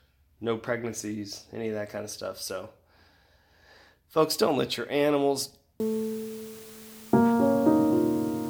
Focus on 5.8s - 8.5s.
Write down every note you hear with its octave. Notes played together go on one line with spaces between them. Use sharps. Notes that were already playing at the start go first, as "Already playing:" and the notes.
Already playing: A3
A#3
C#4
D#4
F4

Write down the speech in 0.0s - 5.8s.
No pregnancies any of that kind of stuff. So folks don't let your animals